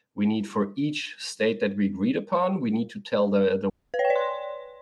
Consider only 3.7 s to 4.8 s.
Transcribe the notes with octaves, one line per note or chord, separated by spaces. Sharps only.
B4
C#5
G5
D5
C6